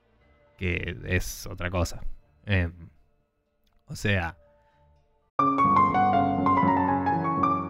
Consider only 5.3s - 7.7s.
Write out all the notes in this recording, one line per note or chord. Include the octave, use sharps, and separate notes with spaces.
C#3 D6
C#6
G1
C6
G1
F#5
C#3 F5
F#2
C6
B5
F#2
A#5
A5
C#3 G#5
G#5
E3
C#6
F#2
D6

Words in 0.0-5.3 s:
que es otra cosa. Em, o sea,